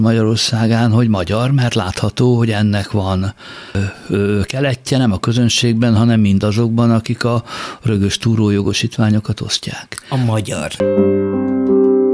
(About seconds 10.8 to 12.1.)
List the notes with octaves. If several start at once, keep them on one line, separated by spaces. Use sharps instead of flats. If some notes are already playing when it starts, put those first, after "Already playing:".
Already playing: G2 C5
G2
C4
G3